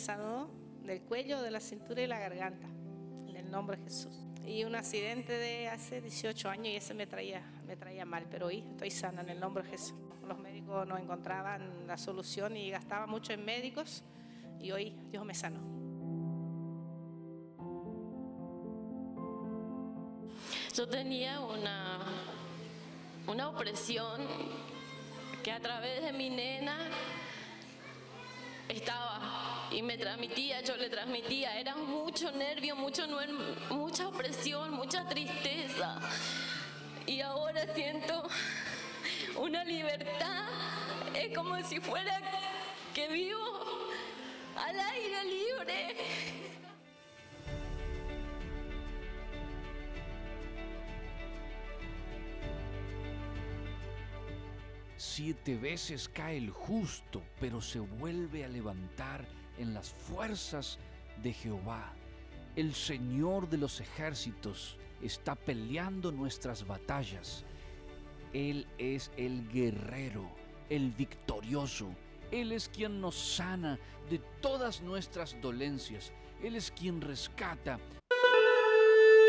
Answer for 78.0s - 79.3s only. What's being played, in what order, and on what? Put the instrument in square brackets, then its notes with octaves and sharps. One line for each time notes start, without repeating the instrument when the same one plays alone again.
[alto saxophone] B4
B4
A4
B4
A4